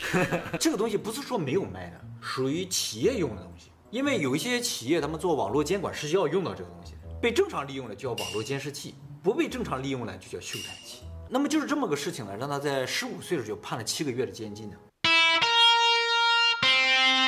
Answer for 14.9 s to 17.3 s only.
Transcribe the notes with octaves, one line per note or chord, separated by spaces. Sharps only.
E4
A#4
C4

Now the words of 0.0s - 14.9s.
这个东西不是说没有卖的，属于企业用的东西。因为有一些企业他们做网络监管是要用到这个东西的，被正常利用的叫网络监视器，不被正常利用呢就叫嗅探器。那么就是这么个事情呢，让他在十五岁的时候就判了七个月的监禁呢。